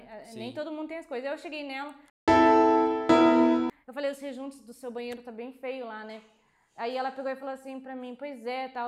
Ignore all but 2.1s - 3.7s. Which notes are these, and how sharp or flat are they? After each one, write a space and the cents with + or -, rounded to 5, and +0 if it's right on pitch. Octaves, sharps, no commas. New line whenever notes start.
C4 -10 E4 +0 A4 -5
B3 +15 E4 +0 A#4 -25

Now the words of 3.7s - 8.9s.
eu falei, os rejuntos do seu banheiro tá bem feio lá, né? Aí ela pegou e falou assim pra mim, pois é, tal.